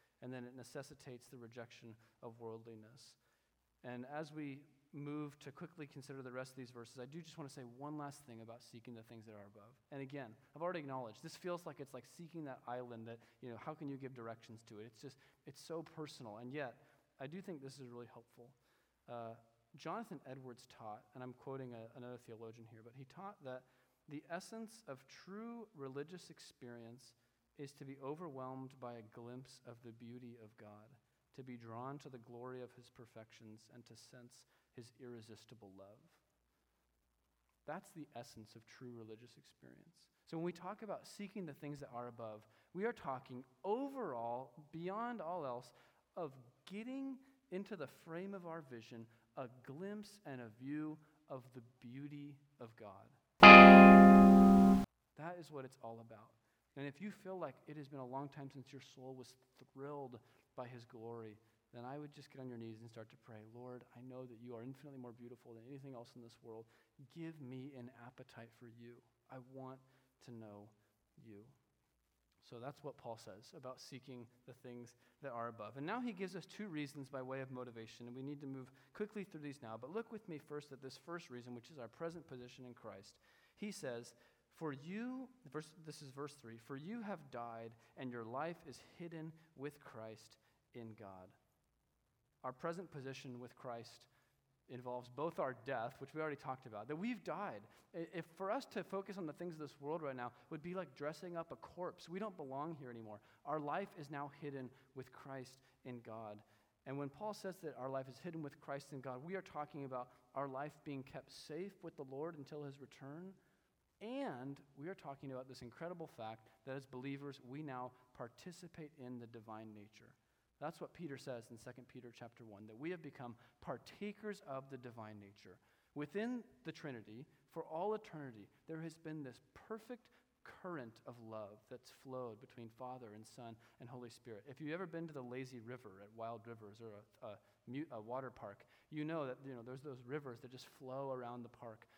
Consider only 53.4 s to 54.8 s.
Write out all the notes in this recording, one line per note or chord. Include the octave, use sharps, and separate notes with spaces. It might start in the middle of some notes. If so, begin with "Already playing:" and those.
G3 C4 F4 G#4 D#5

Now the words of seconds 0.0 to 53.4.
and then it necessitates the rejection of worldliness. And as we move to quickly consider the rest of these verses, I do just want to say one last thing about seeking the things that are above. And again, I've already acknowledged this feels like it's like seeking that island that, you know, how can you give directions to it? It's just, it's so personal. And yet, I do think this is really helpful. Uh, Jonathan Edwards taught, and I'm quoting a, another theologian here, but he taught that the essence of true religious experience is to be overwhelmed by a glimpse of the beauty of God, to be drawn to the glory of his perfections, and to sense his irresistible love. That's the essence of true religious experience. So when we talk about seeking the things that are above, we are talking overall, beyond all else, of getting into the frame of our vision a glimpse and a view of the beauty of God.